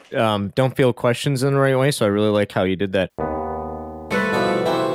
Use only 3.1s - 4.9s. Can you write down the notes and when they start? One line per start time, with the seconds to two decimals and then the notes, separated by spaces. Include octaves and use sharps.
3.19 D#2 B3
4.11 G3 A3 A4 B4 C5
4.33 B2 E3 F3 D5 E5
4.66 C3 E3 F#4 G4 C5 E5